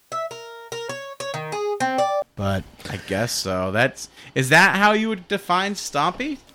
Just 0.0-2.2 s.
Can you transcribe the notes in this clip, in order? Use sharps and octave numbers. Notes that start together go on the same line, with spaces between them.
E5
A#4
A#4
C#5
C#5
D#3
G#4
C4
D5